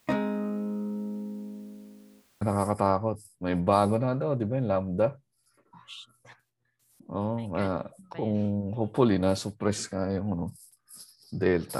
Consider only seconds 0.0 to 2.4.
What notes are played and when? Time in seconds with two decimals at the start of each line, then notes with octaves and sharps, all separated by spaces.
0.09 G#3 C4 D#4